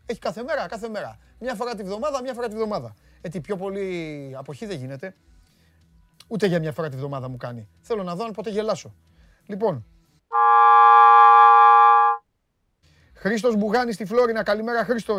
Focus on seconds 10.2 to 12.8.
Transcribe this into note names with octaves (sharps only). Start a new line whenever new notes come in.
A#4 G#5 C6 D6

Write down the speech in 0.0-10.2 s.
Έχει κάθε μέρα, κάθε μέρα. Μια φορά τη βδομάδα, μια φορά τη βδομάδα. Έτσι πιο πολύ αποχή δεν γίνεται. Ούτε για μια φορά τη βδομάδα μου κάνει. Θέλω να δω αν ποτέ γελάσω. Λοιπόν,